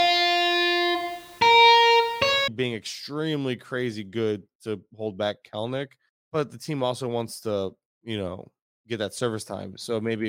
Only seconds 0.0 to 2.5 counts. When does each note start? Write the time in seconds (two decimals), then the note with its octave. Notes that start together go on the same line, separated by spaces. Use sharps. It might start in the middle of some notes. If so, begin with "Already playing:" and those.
Already playing: F4
1.42 A#4
2.22 C#5